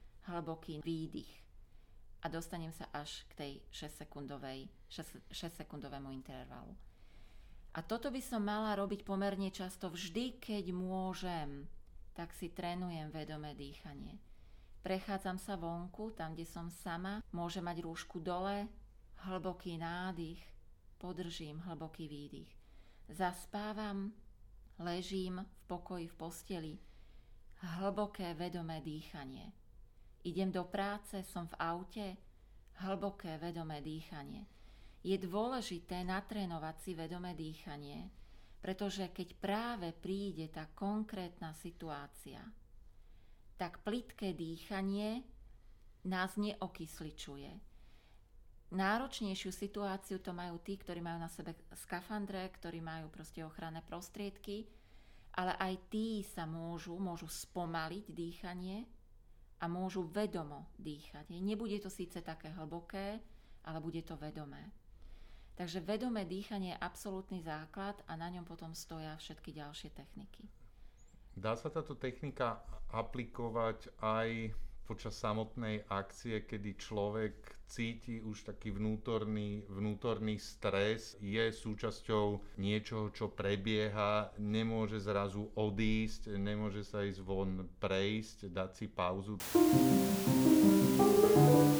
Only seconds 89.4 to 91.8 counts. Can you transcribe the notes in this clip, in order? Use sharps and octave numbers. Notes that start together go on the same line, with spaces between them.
D#4 F4
C3
G3
G3
C3
D#4
G3
C3
G#3 G4
G#3
G#4
D3
B4
D4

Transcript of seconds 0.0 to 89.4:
hlboký výdych a dostanem sa až k tej 6-sekundovej, 6, 6 sekundovému intervalu. A toto by som mala robiť pomerne často vždy, keď môžem, tak si trénujem vedomé dýchanie. Prechádzam sa vonku, tam, kde som sama, môže mať rúšku dole, hlboký nádych, podržím hlboký výdych Zaspávam, ležím v pokoji v posteli. Hlboké vedomé dýchanie. Idem do práce, som v aute. Hlboké vedomé dýchanie. Je dôležité natrénovať si vedomé dýchanie, pretože keď práve príde tá konkrétna situácia, tak plitké dýchanie nás neokysličuje náročnejšiu situáciu to majú tí, ktorí majú na sebe skafandre, ktorí majú proste ochranné prostriedky, ale aj tí sa môžu, môžu spomaliť dýchanie a môžu vedomo dýchať. Nebude to síce také hlboké, ale bude to vedomé. Takže vedomé dýchanie je absolútny základ a na ňom potom stoja všetky ďalšie techniky. Dá sa táto technika aplikovať aj počas samotnej akcie, kedy človek cíti už taký vnútorný, vnútorný stres, je súčasťou niečoho, čo prebieha, nemôže zrazu odísť, nemôže sa ísť von prejsť, dať si pauzu.